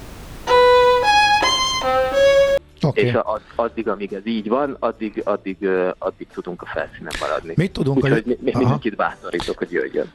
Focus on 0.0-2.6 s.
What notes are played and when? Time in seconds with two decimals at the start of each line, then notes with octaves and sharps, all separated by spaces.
0.47 B4
1.05 G#5
1.43 C6
1.84 C4
2.14 C#5